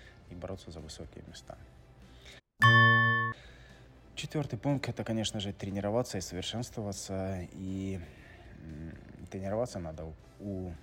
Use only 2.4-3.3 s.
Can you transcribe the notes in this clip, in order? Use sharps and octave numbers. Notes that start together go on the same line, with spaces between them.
A#2 C#6 A6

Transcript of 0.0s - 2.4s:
и бороться за высокие места.